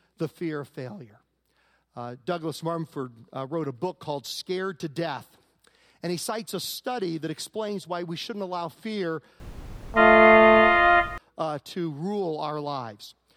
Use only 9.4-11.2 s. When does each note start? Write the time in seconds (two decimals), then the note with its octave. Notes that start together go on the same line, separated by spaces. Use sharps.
9.96 A3 F4 D#5 F5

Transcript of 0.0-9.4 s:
the fear of failure. Uh, Douglas Mumford uh, wrote a book called Scared to Death, and he cites a study that explains why we shouldn't allow fear